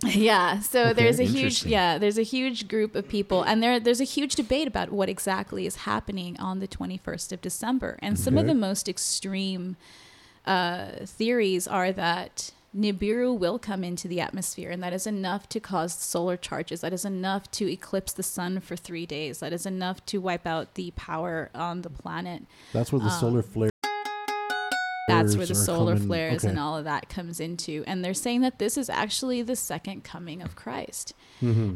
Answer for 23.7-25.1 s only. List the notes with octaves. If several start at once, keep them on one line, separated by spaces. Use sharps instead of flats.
G#4
G#4
G#4
F#5
F#5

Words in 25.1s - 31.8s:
That's where the solar coming- flares okay. and all of that comes into. And they're saying that this is actually the second coming of Christ. Mhm.